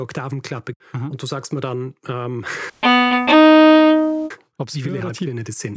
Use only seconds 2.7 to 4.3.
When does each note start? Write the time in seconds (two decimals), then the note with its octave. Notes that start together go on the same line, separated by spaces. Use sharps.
2.82 B3
3.26 D#4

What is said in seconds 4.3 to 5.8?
Ob höher oder tiefer das sind.